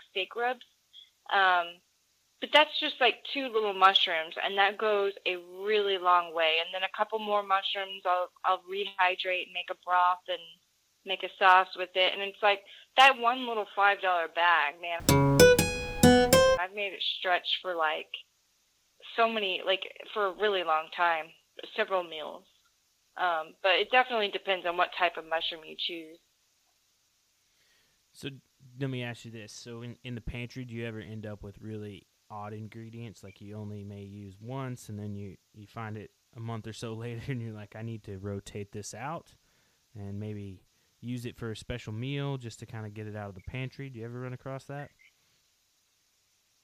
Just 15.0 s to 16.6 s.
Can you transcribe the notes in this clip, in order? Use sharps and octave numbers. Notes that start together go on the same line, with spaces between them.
C#3
B4
G#5
B3
C5